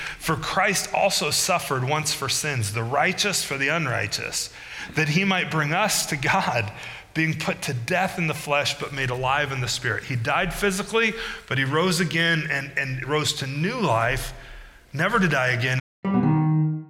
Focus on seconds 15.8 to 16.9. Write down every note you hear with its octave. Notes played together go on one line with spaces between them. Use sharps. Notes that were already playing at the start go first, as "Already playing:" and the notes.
G3
B2
D#3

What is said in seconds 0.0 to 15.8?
For Christ also suffered once for sins, the righteous for the unrighteous, that he might bring us to God, being put to death in the flesh, but made alive in the spirit. He died physically, but he rose again and, and rose to new life, never to die again.